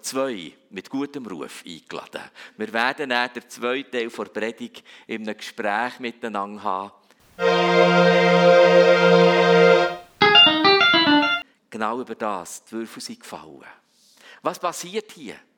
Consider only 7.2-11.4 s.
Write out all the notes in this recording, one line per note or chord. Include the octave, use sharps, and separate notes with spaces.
F3 A#4 C5 D#5 F5
G#4
F5
D#4
G4
F5
E4
D4
F5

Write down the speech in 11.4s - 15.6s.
genau über das. Die Würfel sind gefallen. Was passiert hier?